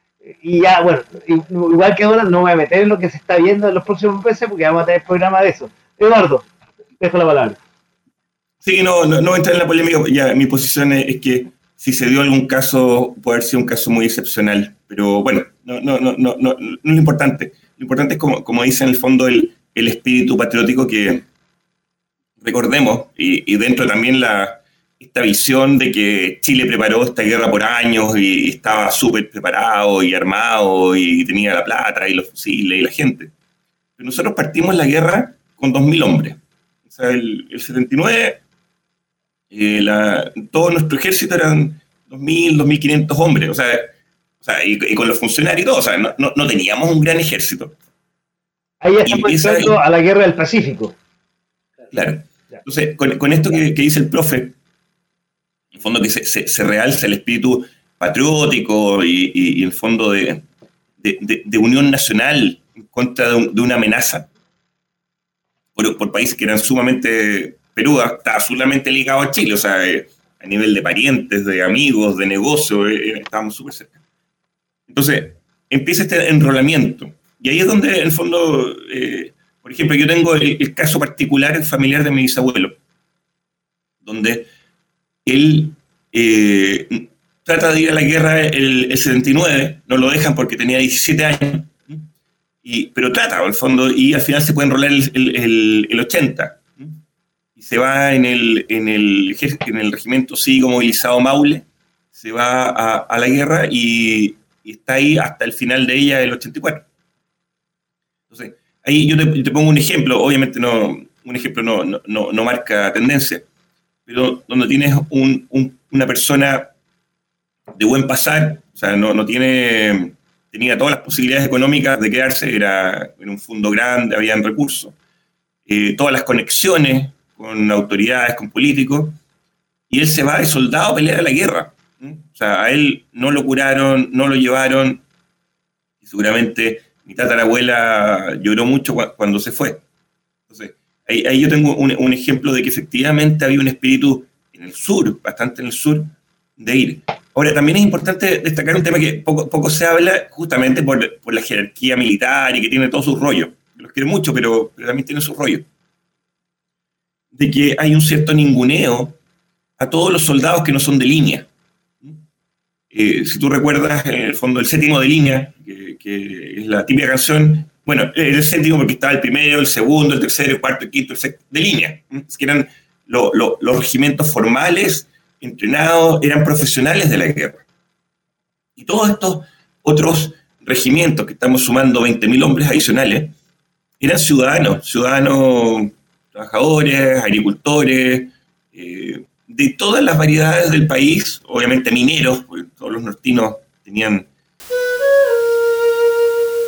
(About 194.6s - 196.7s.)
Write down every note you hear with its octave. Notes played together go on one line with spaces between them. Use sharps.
B4
C#5
A#4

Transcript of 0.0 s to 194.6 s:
Y ya, bueno, igual que ahora no voy a meter en lo que se está viendo en los próximos meses porque vamos a tener programa de eso. Eduardo, dejo la palabra. Sí, no, no, no entrar en la polémica, ya mi posición es que si se dio algún caso, puede haber sido un caso muy excepcional, pero bueno, no, no, no, no, no, es lo importante. Lo importante es, como, como dice en el fondo, el, el espíritu patriótico que recordemos, y, dentro también la, esta visión de que Chile preparó esta guerra por años y, estaba súper preparado y armado y tenía la plata y los fusiles y la gente. Pero nosotros partimos la guerra con 2.000 hombres. O sea, el, el 79 eh, todo nuestro ejército eran 2.000, 2.500 hombres, o sea, y, con los funcionarios y todo, o sea, no, teníamos un gran ejército. Ahí estamos entrando a la guerra del Pacífico. Claro. Entonces, con, esto que, dice el profe, fondo que se, realza el espíritu patriótico y, en el fondo de, unión nacional en contra de, una amenaza por, por, países que eran sumamente Perú está absolutamente ligado a Chile, o sea, eh, a nivel de parientes, de amigos, de negocio, eh, eh, estábamos súper cerca. Entonces, empieza este enrolamiento. Y ahí es donde, en el fondo, por ejemplo, yo tengo el, caso particular familiar de mi bisabuelo, donde él trata de ir a la guerra el, 79, no lo dejan porque tenía 17 años, y, pero trata, al fondo, y al final se puede enrolar el, el 80 se va en el, en el, en el regimiento cívico movilizado Maule, se va a, la guerra y, está ahí hasta el final de ella, el 84. Entonces, ahí yo te, pongo un ejemplo, obviamente no, un ejemplo no, no, marca tendencia, pero donde tienes una persona de buen pasar, o sea, no, no tiene, tenía todas las posibilidades económicas de quedarse, era en un fondo grande, habían recursos, eh, todas las conexiones con autoridades, con políticos, y él se va de soldado a pelear a la guerra. O sea, a él no lo curaron, no lo llevaron, y seguramente mi tatarabuela lloró mucho cuando se fue. Entonces, ahí, yo tengo un, ejemplo de que efectivamente había un espíritu en el sur, bastante en el sur, de ir. Ahora, también es importante destacar un tema que poco, poco se habla justamente por, la jerarquía militar y que tiene todos sus rollos. Los quiero mucho, pero, pero también tiene sus rollos de que hay un cierto ninguneo a todos los soldados que no son de línea. Eh, si tú recuerdas, en el fondo, el séptimo de línea, que, es la típica canción, bueno, el séptimo porque estaba el primero, el segundo, el tercero, el cuarto, el quinto, el sexto, de línea, que eran los regimientos formales, entrenados, eran profesionales de la guerra. Y todos estos otros regimientos que estamos sumando 20.000 hombres adicionales, eran ciudadanos, ciudadanos trabajadores, agricultores, eh, de todas las variedades del país, obviamente mineros, porque todos los nortinos tenían